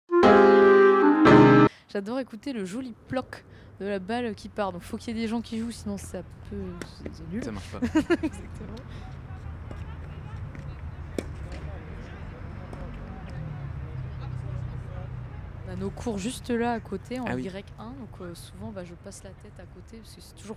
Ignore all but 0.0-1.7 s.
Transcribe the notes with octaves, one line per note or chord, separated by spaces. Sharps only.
F4
G#3 C4 F4 G4 G#4
D4
D#4
C3 D#3 G#3 D4 F4
D#4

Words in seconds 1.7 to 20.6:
j'adore écouter le joli ploc de la balle qui part. Donc, faut qu'il y ait des gens qui jouent, sinon ça peut. C'est c'est nul. Ça marche pas. Exactement. On a nos cours juste là à côté en Ah oui. Y1, donc euh, souvent bah, je passe la tête à côté parce que c'est toujours